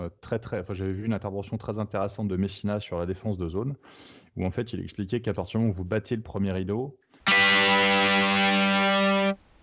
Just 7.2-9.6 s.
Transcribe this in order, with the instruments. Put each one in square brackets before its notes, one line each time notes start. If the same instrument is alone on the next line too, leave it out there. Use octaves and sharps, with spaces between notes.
[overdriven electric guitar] G3 B4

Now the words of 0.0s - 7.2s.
euh, très très, enfin j'avais vu une intervention très intéressante de Messina sur la défense de zone, où en fait il expliquait qu'à partir du moment où vous battiez le premier rideau,